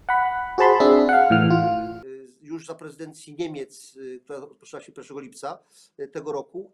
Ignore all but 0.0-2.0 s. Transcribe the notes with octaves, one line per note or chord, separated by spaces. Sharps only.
F#5 B5
F#4 G#4 C5 A5 B5 C6
C4 D4 G#4 E5
F5 F#5
A2 E3 F6
F4